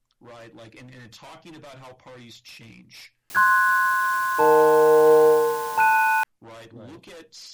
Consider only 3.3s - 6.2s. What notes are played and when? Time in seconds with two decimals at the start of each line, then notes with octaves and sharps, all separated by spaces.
3.35 C6 F#6 G#6
4.39 D#3 A5
5.78 A5 F#6 D#7